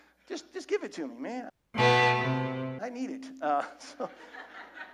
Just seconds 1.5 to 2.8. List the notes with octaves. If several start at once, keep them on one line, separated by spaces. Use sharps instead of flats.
B2 A3 B3
C3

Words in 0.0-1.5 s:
Just, just give it to me, man.